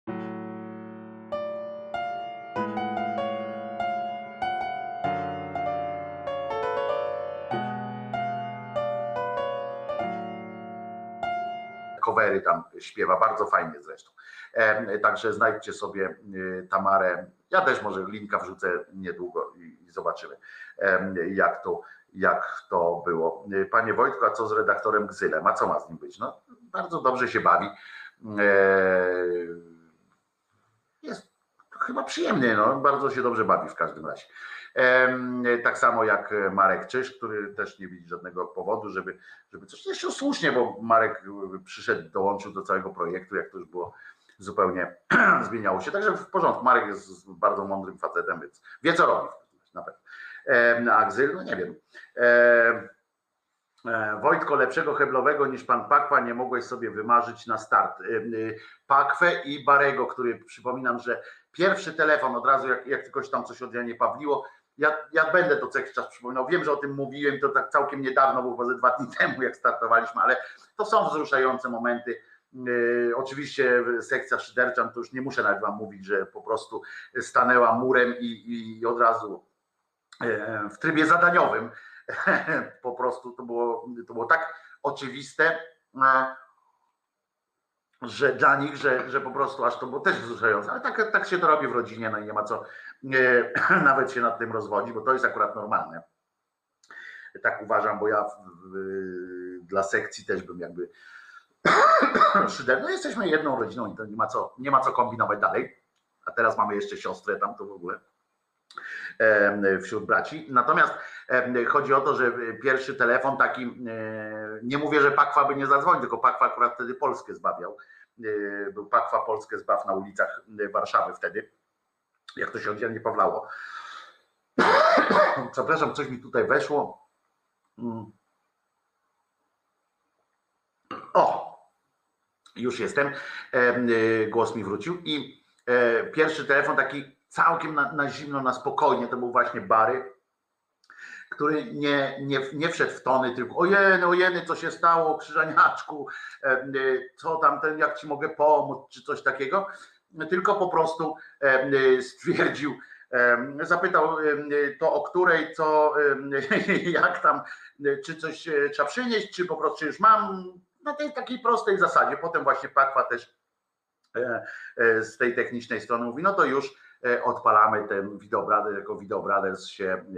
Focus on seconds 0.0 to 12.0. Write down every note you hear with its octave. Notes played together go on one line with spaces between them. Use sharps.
A2 F#3
D5
F5
A2 G#3 B4
F#5
F5
C#5
F5
F#5
F#5
F#2 D3 F#3 F5
F5
D5
C#5
A4
B4
C#5
D5
B2 G#3 F#5
F5
D5
B4
C#5
D5
A2 F#3 F5
F5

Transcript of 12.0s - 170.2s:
covery tam śpiewa, bardzo fajnie zresztą. Także znajdźcie sobie Tamarę, ja też może linka wrzucę niedługo i zobaczymy jak to, jak to było. Panie Wojtku, a co z redaktorem Gzylem? A co ma z nim być? No, bardzo dobrze się bawi jest chyba przyjemny, no, bardzo się dobrze bawi w każdym razie. Tak samo jak Marek Czyż, który też nie widzi żadnego powodu, żeby, żeby coś jeszcze słusznie, bo Marek przyszedł, dołączył do całego projektu, jak to już było zupełnie zmieniało się. Także w porządku. Marek jest bardzo mądrym facetem, więc wie co robi na pewno. A Gzyl, no nie wiem. E, Wojtko, lepszego heblowego niż pan Pakwa nie mogłeś sobie wymarzyć na start. E, e, Pakwę i Barego, który przypominam, że pierwszy telefon od razu, jak, jak się tam coś od Janie Pawliło, ja, ja będę to co jakiś czas przypominał. Wiem, że o tym mówiłem, to tak całkiem niedawno, bo ze dwa dni temu, jak startowaliśmy, ale to są wzruszające momenty. Oczywiście sekcja szyderczan, to już nie muszę nawet wam mówić, że po prostu stanęła murem i, i od razu w trybie zadaniowym po prostu to było, to było tak oczywiste, e, że dla nich, że, że po prostu aż to było też wzruszające, ale tak, tak się to robi w rodzinie, no i nie ma co e, nawet się nad tym rozwodzić, bo to jest akurat normalne. Tak uważam, bo ja w, w, dla sekcji też bym jakby szyder. No jesteśmy jedną rodziną i to nie ma co, nie ma co kombinować dalej. A teraz mamy jeszcze siostrę tam to w ogóle wśród braci. Natomiast chodzi o to, że pierwszy telefon taki, nie mówię, że Pakwa by nie zadzwonił, tylko Pakwa akurat wtedy Polskę zbawiał. Był Pakwa Polskę zbaw na ulicach Warszawy wtedy, jak to się oddzielnie pawlało. Przepraszam, coś mi tutaj weszło. Mm. O, już jestem. Głos mi wrócił i e, pierwszy telefon taki całkiem na, na zimno, na spokojnie, to był właśnie Bary, który nie, nie, nie wszedł w tony, tylko ojeny, ojeny, co się stało, krzyżaniaczku, co tam, ten, jak ci mogę pomóc, czy coś takiego, tylko po prostu stwierdził, zapytał to o której, co, jak tam, czy coś e, trzeba przynieść, czy po prostu już mam, na tej takiej prostej zasadzie. Potem właśnie Pakwa też e, e, z tej technicznej strony mówi, no to już E, odpalamy ten Video jako Video się